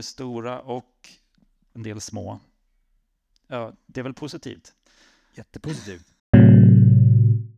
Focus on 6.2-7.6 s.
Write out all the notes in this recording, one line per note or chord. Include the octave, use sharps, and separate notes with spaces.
A2 C3 F#3